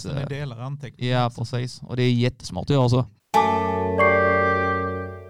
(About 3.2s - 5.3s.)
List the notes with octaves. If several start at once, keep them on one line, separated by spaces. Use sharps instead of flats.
F#2 A3 G#5 A5 D6
G4 D5 C#6 C7